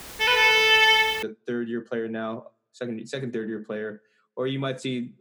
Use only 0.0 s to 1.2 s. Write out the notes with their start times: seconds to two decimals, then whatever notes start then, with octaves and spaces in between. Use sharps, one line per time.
0.20 A4
0.27 B4
0.36 A4